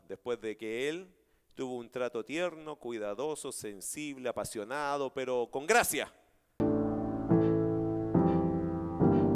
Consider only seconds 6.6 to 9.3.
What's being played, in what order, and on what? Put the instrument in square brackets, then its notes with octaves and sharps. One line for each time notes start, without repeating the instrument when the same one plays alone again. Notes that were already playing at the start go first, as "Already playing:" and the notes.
Already playing: [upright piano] A1 A2 E3 A3 D4
A2 E3 A3
F2 E3 G3 C4
G1 G2 E3 G3 A#3